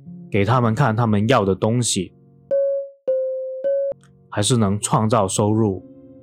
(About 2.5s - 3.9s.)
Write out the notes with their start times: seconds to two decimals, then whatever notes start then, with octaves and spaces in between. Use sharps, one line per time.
2.51 C#5
3.08 C5
3.64 C#5